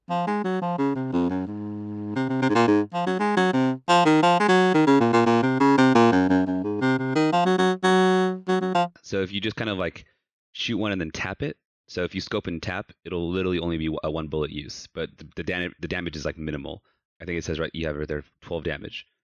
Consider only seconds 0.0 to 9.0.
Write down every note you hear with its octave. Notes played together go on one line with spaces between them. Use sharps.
F3
G#3
F#3
F3
C#3
C3
F2
F#2
G#2
C3
C3
C3
G#2
A#2
G#2
F3
F#3
G#3
F#3
C3
F3
D#3
F3
G#3
F#3
D#3
C#3
A#2
A#2
A#2
C3
C#3
C3
A#2
F#2
F#2
F#2
G#2
C3
C3
D#3
F3
F#3
F#3
F#3
F#3
F#3
F3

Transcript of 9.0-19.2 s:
So if you just kind of like shoot one and then tap it. So if you scope and tap, it'll literally only be a one bullet use, but the the, the damage is like minimal. I think it says right you have right there 12 damage.